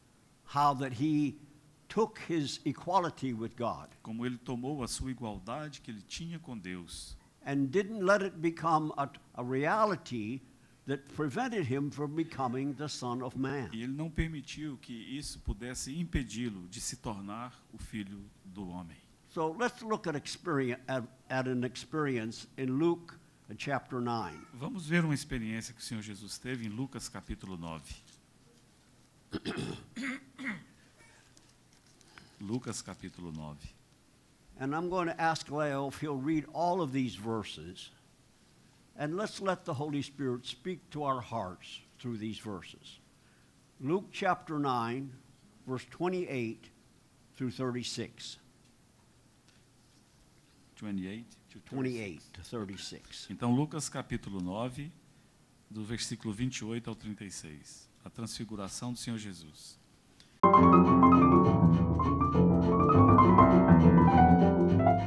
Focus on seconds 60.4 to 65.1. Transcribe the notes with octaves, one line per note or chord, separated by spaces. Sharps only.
G3 C6
F2 C6
C#6
F#3 D#6
C3 C#6
F2 C6
D#6
D3 D6
F#3 C#6
A1
E2
E2
E1
C6
C#3 C#6
C#3 D6
F1
C2
A3
C#6
D3 D6
D#6
G#1 C#6
B1 D6
C6
F#3 B5
C2 C6
F#3
E2
F1
E1 B5
E2 G5
F#5
F2
G3
F3
G#1
E5
F5